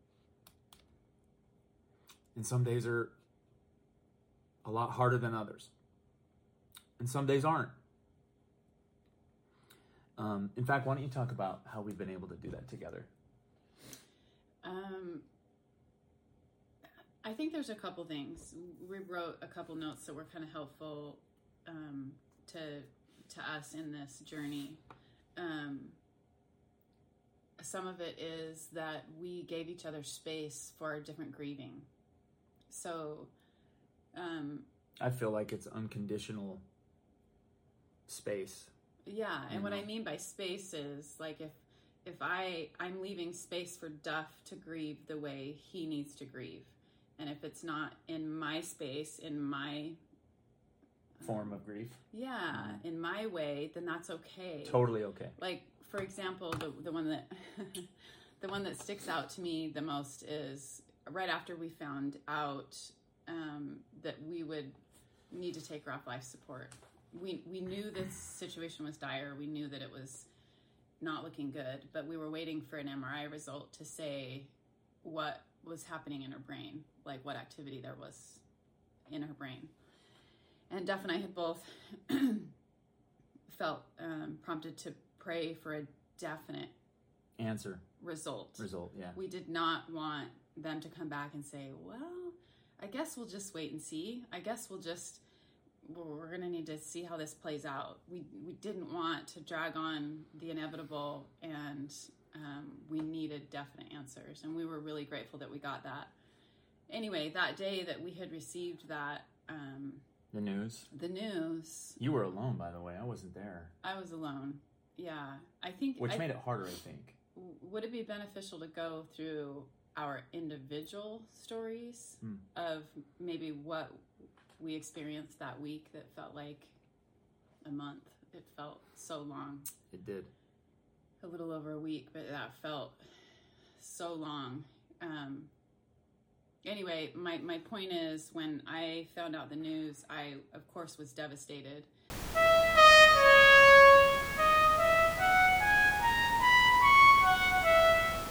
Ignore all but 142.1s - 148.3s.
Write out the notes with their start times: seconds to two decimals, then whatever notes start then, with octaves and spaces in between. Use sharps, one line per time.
142.36 E5
142.76 D#5
143.16 C#5
144.39 D#5
144.79 E5
145.20 F#5
145.61 G#5
146.02 A#5
146.42 B5
146.83 C#6
147.23 F#5
147.64 E5